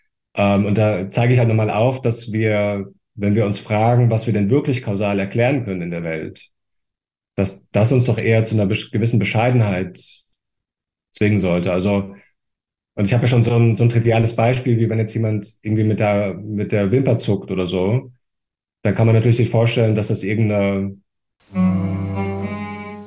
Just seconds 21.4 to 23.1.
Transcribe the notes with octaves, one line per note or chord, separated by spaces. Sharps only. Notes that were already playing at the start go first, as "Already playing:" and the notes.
G2 E3 F#3
G3
G#3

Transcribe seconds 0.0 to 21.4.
Ähm, und da zeige ich halt nochmal auf, dass wir, wenn wir uns fragen, was wir denn wirklich kausal erklären können in der Welt, dass das uns doch eher zu einer gewissen Bescheidenheit zwingen sollte. Also, und ich habe ja schon so ein, so ein triviales Beispiel, wie wenn jetzt jemand irgendwie mit der, mit der Wimper zuckt oder so, dann kann man natürlich sich vorstellen, dass das irgendeine,